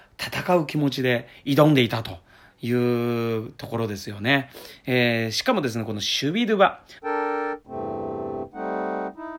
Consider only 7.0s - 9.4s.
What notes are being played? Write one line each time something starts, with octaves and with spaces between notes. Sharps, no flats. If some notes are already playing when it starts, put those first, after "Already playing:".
D4 A4 A#4 G5 A5
E2 G2 C3 A3 C4
G3 A3 C4 D#4 F#5
D#4 E4